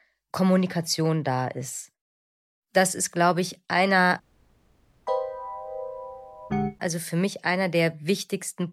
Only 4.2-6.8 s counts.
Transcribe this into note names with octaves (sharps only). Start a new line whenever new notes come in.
B4 C5 D#5 G5 B5
A#1 D3 G#3 G4 F#5 C#7